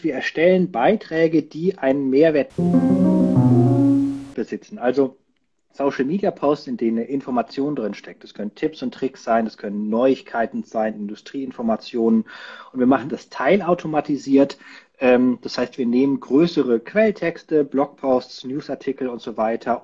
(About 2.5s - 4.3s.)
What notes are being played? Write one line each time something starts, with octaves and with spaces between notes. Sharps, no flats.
F3
C4
F#3
D#4
C4
B2
F4
C#4